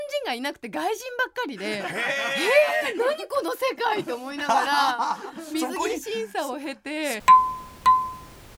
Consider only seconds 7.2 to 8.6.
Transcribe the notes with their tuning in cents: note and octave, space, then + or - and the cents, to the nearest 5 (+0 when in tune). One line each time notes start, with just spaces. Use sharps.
C6 -40
C6 -35